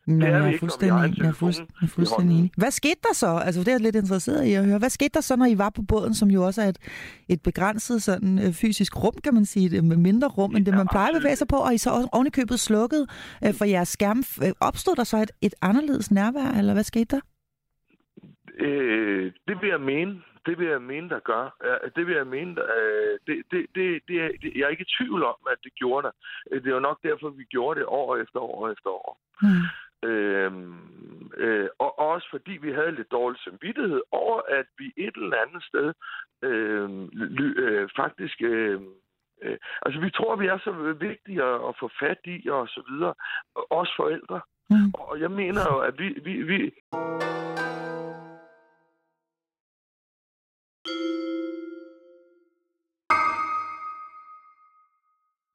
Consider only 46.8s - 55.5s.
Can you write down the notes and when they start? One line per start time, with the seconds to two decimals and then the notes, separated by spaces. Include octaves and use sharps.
46.92 E3 A#4
47.20 F#4 C5 D5
47.57 B3 G5
50.85 E4 F4 C5
53.10 D6 D#6 C7 C#7